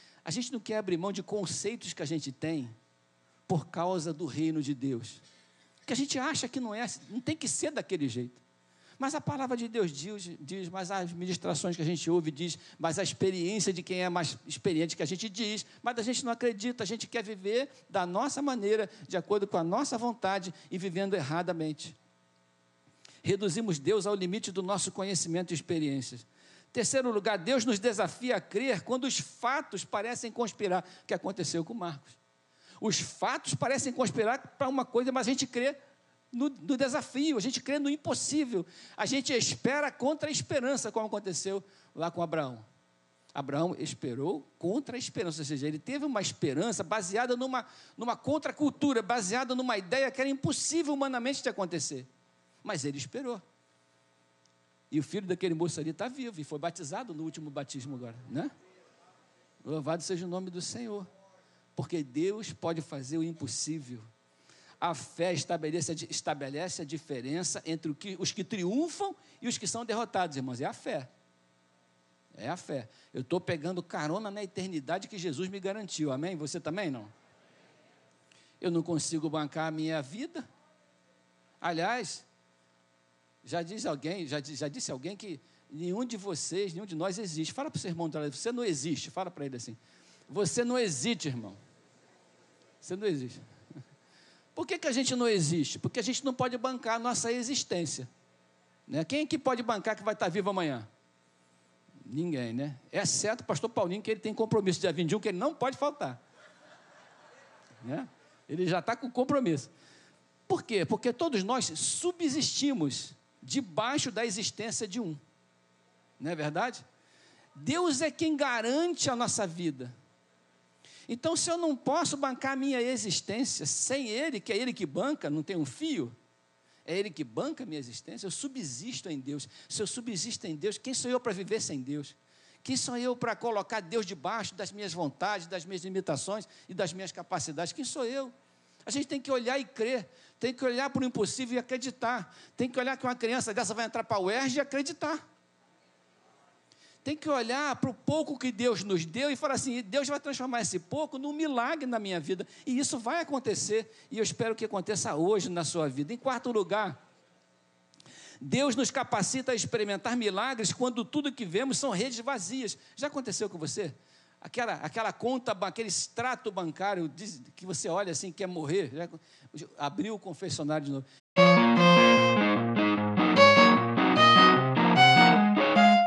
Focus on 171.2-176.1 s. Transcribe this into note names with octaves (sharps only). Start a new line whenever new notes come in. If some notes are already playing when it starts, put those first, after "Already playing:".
F3 C#5
A#3 F4
F3 C5
A#3 F4
A#2
G#3 D#4
A#2
G#3 D#4
G#2
F#3 A#3 D#4
G#2 C#5
F#3 A#3 D#4
A#2
F#3 C4 D#4 F#4
A#2 D#5
F#3 C4 D#4 F#4
C3
F3 A#3 D#4 A#4
C3 F#5
F3 A#3 D#4 A#4
G#3
D#4 G#4 C#5
G#3 F5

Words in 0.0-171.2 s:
A gente não quer abrir mão de conceitos que a gente tem por causa do reino de Deus. Que a gente acha que não é, não tem que ser daquele jeito. Mas a palavra de Deus diz, diz, mas as ministrações que a gente ouve diz, mas a experiência de quem é mais experiente que a gente diz, mas a gente não acredita, a gente quer viver da nossa maneira, de acordo com a nossa vontade e vivendo erradamente reduzimos Deus ao limite do nosso conhecimento e experiências. Terceiro lugar, Deus nos desafia a crer quando os fatos parecem conspirar, o que aconteceu com Marcos. Os fatos parecem conspirar para uma coisa, mas a gente crê no, no, desafio, a gente crê no impossível, a gente espera contra a esperança, como aconteceu lá com Abraão. Abraão esperou contra a esperança, ou seja, ele teve uma esperança baseada numa, numa contracultura, baseada numa ideia que era impossível humanamente de acontecer. Mas ele esperou. E o filho daquele moço ali está vivo e foi batizado no último batismo agora, né? Louvado seja o nome do Senhor. Porque Deus pode fazer o impossível. A fé estabelece, estabelece a diferença entre que, os que triunfam e os que são derrotados, irmãos. É a fé. É a fé. Eu estou pegando carona na eternidade que Jesus me garantiu. Amém? Você também não? Eu não consigo bancar a minha vida. Aliás, já diz alguém, já, já disse alguém que nenhum de vocês, nenhum de nós existe. Fala para o seu irmão, você não existe. Fala para ele assim. Você não existe, irmão. Você não existe. Por que, que a gente não existe? Porque a gente não pode bancar a nossa existência. Né? Quem é que pode bancar que vai estar vivo amanhã? Ninguém, né? Exceto o pastor Paulinho, que ele tem compromisso dia 21, que ele não pode faltar. Né? Ele já está com compromisso. Por quê? Porque todos nós subsistimos debaixo da existência de um. Não é verdade? Deus é quem garante a nossa vida. Então, se eu não posso bancar a minha existência sem Ele, que é Ele que banca, não tem um fio, é Ele que banca a minha existência, eu subsisto em Deus. Se eu subsisto em Deus, quem sou eu para viver sem Deus? Quem sou eu para colocar Deus debaixo das minhas vontades, das minhas limitações e das minhas capacidades? Quem sou eu? A gente tem que olhar e crer, tem que olhar para o impossível e acreditar. Tem que olhar que uma criança dessa vai entrar para a UERJ e acreditar. Tem que olhar para o pouco que Deus nos deu e falar assim: Deus vai transformar esse pouco num milagre na minha vida. E isso vai acontecer, e eu espero que aconteça hoje na sua vida. Em quarto lugar, Deus nos capacita a experimentar milagres quando tudo que vemos são redes vazias. Já aconteceu com você? Aquela, aquela conta, aquele extrato bancário que você olha assim, quer morrer, já abriu o confessionário de novo.